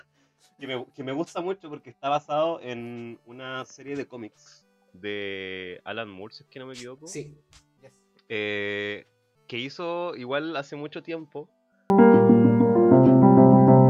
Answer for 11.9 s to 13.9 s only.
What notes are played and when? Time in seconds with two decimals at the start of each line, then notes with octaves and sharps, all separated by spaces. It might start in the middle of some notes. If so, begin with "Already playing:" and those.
Already playing: G3
11.98 A#3
12.14 A#2
12.29 A#2
12.45 A#2
12.60 A#3
12.75 F4
12.91 C3
13.06 C3
13.22 G3
13.37 C3
13.52 G3
13.68 C3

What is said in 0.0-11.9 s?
que, me, que me gusta mucho porque está basado en una serie de cómics de Alan Moore, si es que no me equivoco. Sí. Yes. eh, que hizo igual hace mucho tiempo.